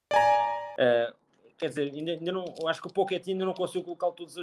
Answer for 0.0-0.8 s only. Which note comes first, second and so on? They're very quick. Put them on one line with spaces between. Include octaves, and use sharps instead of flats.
D5 G#5 A#5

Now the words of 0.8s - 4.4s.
ah, quer dizer, ainda, ainda não, acho que o Pochettino ainda não conseguiu colocar todos a